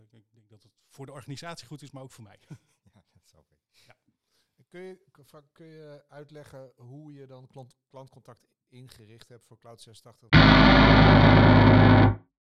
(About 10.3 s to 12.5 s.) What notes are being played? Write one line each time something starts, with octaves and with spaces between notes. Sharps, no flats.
G#1 E2 G#2 C3 D#3